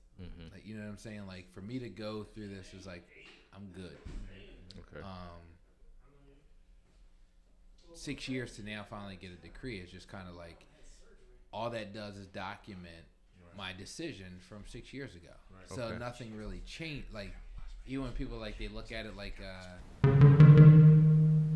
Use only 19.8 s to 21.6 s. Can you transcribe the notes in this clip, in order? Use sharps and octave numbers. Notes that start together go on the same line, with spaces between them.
C#3
D3
D#3
D#3